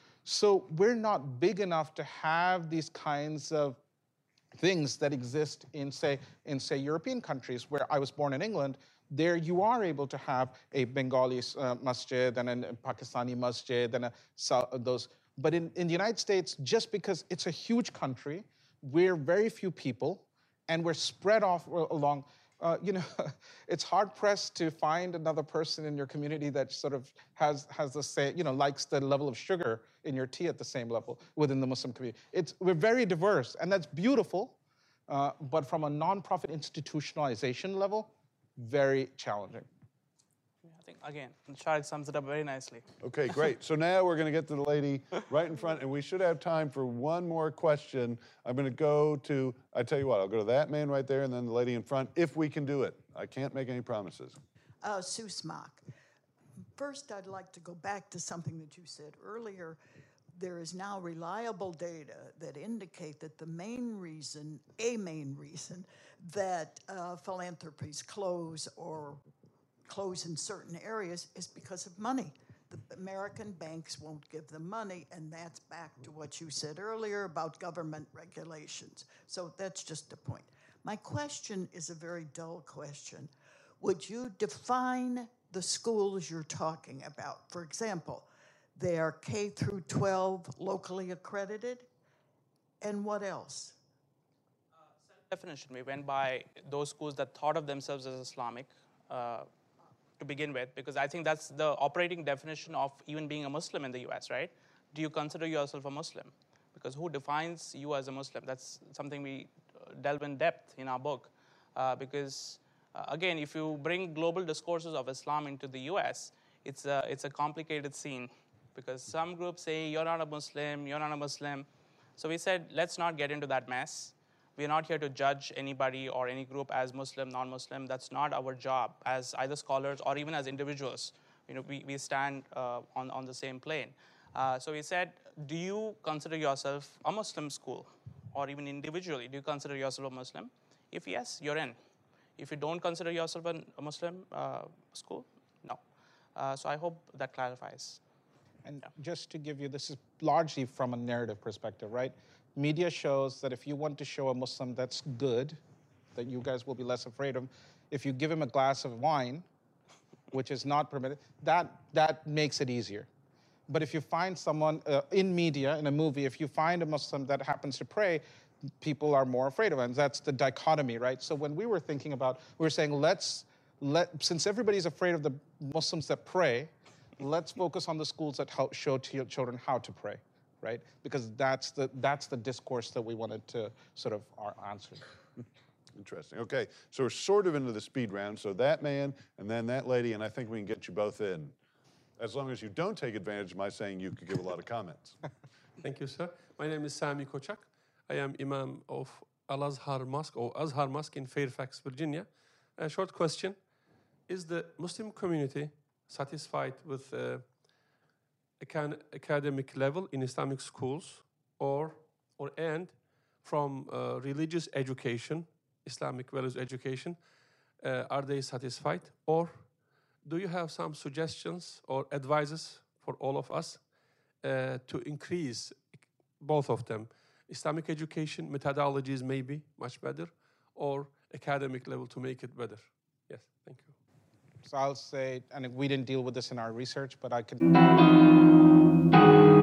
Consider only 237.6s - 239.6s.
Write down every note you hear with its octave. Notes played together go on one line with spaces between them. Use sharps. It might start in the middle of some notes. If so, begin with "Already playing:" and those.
Already playing: F2 E3
E4 F#4
D#4 F4
G2 D#3 F#4 G#4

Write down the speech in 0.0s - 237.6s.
So we're not big enough to have these kinds of things that exist in say in say European countries where I was born in England. There you are able to have a Bengali uh, masjid and a Pakistani masjid and a, so, those. But in, in the United States, just because it's a huge country, we're very few people, and we're spread off along uh, you know, it's hard pressed to find another person in your community that sort of has has the same, you know, likes the level of sugar in your tea at the same level within the Muslim community. It's we're very diverse, and that's beautiful, uh, but from a nonprofit institutionalization level, very challenging. I think, again, Shariq sums it up very nicely. Okay, great. so now we're going to get to the lady right in front, and we should have time for one more question. I'm going to go to, I tell you what, I'll go to that man right there and then the lady in front, if we can do it. I can't make any promises. Uh, Sue Smock. First, I'd like to go back to something that you said earlier. There is now reliable data that indicate that the main reason, a main reason, that uh, philanthropies close or close in certain areas is because of money. the American banks won't give them money, and that's back to what you said earlier about government regulations. So that's just a point. My question is a very dull question. Would you define the schools you're talking about? For example, they are K through 12 locally accredited, and what else? definition. We went by those schools that thought of themselves as Islamic uh, to begin with, because I think that's the operating definition of even being a Muslim in the US, right? Do you consider yourself a Muslim? Because who defines you as a Muslim? That's something we uh, delve in depth in our book. Uh, because, uh, again, if you bring global discourses of Islam into the US, it's a, it's a complicated scene because some groups say, you're not a Muslim, you're not a Muslim. So we said, let's not get into that mess. We're not here to judge anybody or any group as Muslim, non Muslim. That's not our job as either scholars or even as individuals. You know, we, we stand uh, on, on the same plane. Uh, so we said, do you consider yourself a Muslim school? Or even individually, do you consider yourself a Muslim? If yes, you're in. If you don't consider yourself a Muslim uh, school, no. Uh, so I hope that clarifies. And just to give you, this is largely from a narrative perspective, right? Media shows that if you want to show a Muslim that's good, that you guys will be less afraid of, if you give him a glass of wine, which is not permitted, that, that makes it easier. But if you find someone uh, in media, in a movie, if you find a Muslim that happens to pray, people are more afraid of him. And that's the dichotomy, right? So when we were thinking about, we were saying, let's, let, since everybody's afraid of the Muslims that pray, let's focus on the schools that help show to children how to pray, right? Because that's the, that's the discourse that we wanted to sort of our answer. Interesting. Okay, so we're sort of into the speed round. So that man and then that lady, and I think we can get you both in. As long as you don't take advantage of my saying you could give a lot of comments. Thank you, sir. My name is Sami Kochak. I am Imam of Al Azhar Mosque or Azhar Mosque in Fairfax, Virginia. A short question Is the Muslim community satisfied with uh, academic level in Islamic schools or, or and from uh, religious education, Islamic values education, uh, are they satisfied? Or do you have some suggestions or advices for all of us uh, to increase both of them? Islamic education methodologies maybe much better, or academic level to make it better. Yes, thank you. So I'll say, and we didn't deal with this in our research, but I can